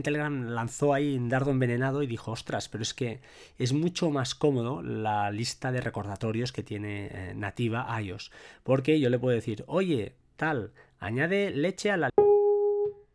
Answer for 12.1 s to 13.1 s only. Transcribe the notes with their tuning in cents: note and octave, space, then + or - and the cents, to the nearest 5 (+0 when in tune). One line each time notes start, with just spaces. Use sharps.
G#4 -20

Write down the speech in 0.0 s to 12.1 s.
Telegram lanzó ahí en dardo envenenado y dijo, ostras, pero es que es mucho más cómodo la lista de recordatorios que tiene eh, nativa iOS. Porque yo le puedo decir, oye, tal, añade leche a la